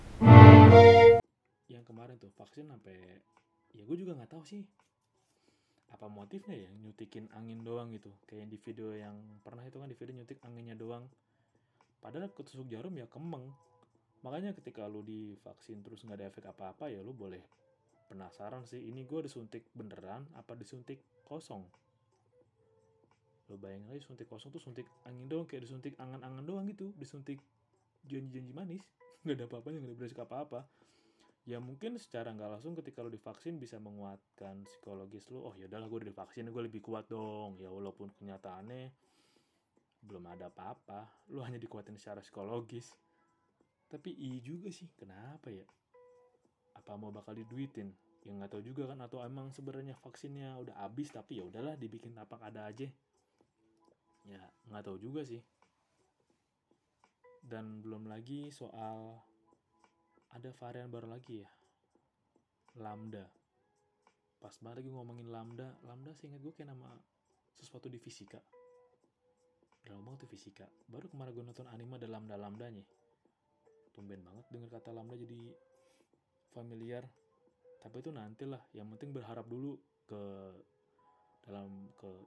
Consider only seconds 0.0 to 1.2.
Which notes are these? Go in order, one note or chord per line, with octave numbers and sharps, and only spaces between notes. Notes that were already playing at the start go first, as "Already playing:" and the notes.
G2 A#2 A3 D4
A#4 F5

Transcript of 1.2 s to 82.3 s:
yang kemarin tuh vaksin sampai ya gue juga nggak tahu sih. Apa motifnya ya nyutikin angin doang gitu. Kayak di video yang pernah itu kan di video nyutik anginnya doang. Padahal ketusuk jarum ya kemeng makanya ketika lu divaksin terus nggak ada efek apa-apa ya lu boleh penasaran sih ini gue disuntik beneran apa disuntik kosong? Lo bayangin aja suntik kosong tuh suntik angin doang kayak disuntik angan-angan doang gitu disuntik janji-janji manis. Nggak ada apa-apa nggak ada apa-apa. Ya mungkin secara nggak langsung ketika lo divaksin bisa menguatkan psikologis lo oh ya udahlah gue divaksin gue lebih kuat dong. Ya walaupun kenyataannya belum ada apa-apa lo hanya dikuatin secara psikologis. Tapi iya juga sih kenapa ya apa mau bakal diduitin? Yang nggak tahu juga kan atau emang sebenarnya vaksinnya udah habis tapi ya udahlah dibikin tapak ada aja. Ya nggak tahu juga sih. Dan belum lagi soal ada varian baru lagi ya. Lambda. Pas banget lagi ngomongin lambda. Lambda sih ingat gue kayak nama sesuatu di fisika. Dalam banget tuh fisika. Baru kemarin gue nonton anime ada lambda lambdanya tumben banget dengar kata lambda jadi familiar. Tapi itu nanti lah yang penting berharap dulu ke dalam ke